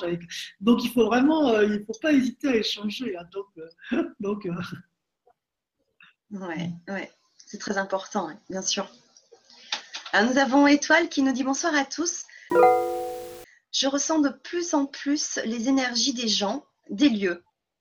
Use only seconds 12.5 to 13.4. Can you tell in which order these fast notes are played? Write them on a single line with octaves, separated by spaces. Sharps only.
F4 B4 A4 F#5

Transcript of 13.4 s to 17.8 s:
Je ressens de plus en plus les énergies des gens, des lieux.